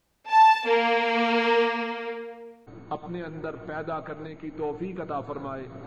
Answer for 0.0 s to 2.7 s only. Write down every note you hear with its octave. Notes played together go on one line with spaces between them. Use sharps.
A5
A#3